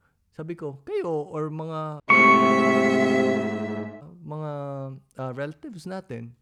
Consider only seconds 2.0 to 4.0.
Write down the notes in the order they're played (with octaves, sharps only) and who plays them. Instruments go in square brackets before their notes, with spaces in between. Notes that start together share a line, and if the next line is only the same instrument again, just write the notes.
[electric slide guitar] G#2 A3 [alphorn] C3 [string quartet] E5 [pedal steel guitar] C#6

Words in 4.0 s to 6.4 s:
mga uh, relatives natin.